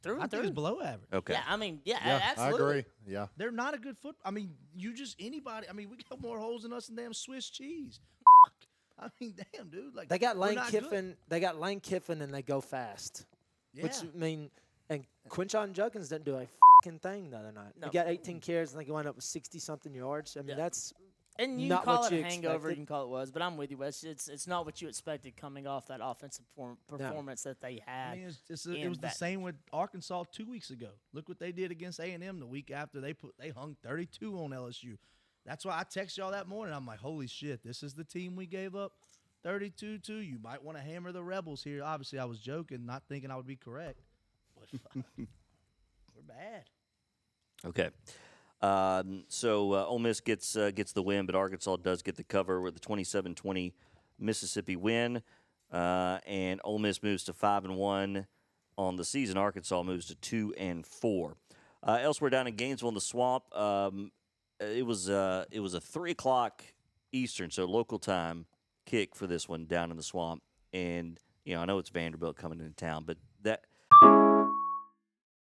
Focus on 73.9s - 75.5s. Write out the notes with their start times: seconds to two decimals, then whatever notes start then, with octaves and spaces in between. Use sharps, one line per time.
73.91 D6
74.02 G#3 C#4 E4 C#6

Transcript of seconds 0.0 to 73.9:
through I and think it's below average. Okay. Yeah, I mean, yeah, yeah, I absolutely. agree. Yeah, They're not a good foot. I mean, you just anybody. I mean, we got more holes in us than damn Swiss cheese. Fuck. I mean, damn, dude. Like They got we're Lane not good. Kiffin. They got Lane Kiffin, and they go fast. Yeah. Which I mean, and Quinshon Judkins didn't do a fucking thing the other night. No. He got 18 carries, and they wound up with 60 something yards. I mean, Yeah. that's And you Not call what it a hangover, expected. you can call it was, but I'm with you, Wes. It's it's not what you expected coming off that offensive form, performance that they had. I mean, it's, it's, it in was the same with Arkansas two weeks ago. Look what they did against A and M the week after they put they hung 32 on LSU. That's why I text y'all that morning. I'm like, holy shit, this is the team we gave up 32 to. You might want to hammer the Rebels here. Obviously, I was joking, not thinking I would be correct, but fuck, we're bad. Okay. Um, so uh, Ole Miss gets uh, gets the win, but Arkansas does get the cover with the 27-20 Mississippi win, uh, and Ole Miss moves to five and one on the season. Arkansas moves to two and four. Uh, elsewhere down in Gainesville in the Swamp, um, it was uh, it was a three o'clock Eastern, so local time kick for this one down in the Swamp, and you know I know it's Vanderbilt coming into town, but that